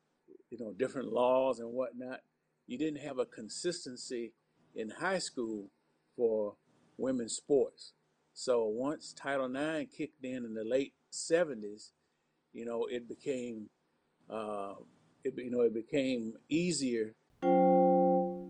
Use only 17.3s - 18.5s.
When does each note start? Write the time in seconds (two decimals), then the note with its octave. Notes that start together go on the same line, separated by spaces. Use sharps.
17.42 F#3 C#4 F4 C5 G5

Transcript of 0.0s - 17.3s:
you know different laws and whatnot, you didn't have a consistency in high school for women's sports. So once Title IX kicked in in the late 70s, you know, it became, uh, it, you know, it became easier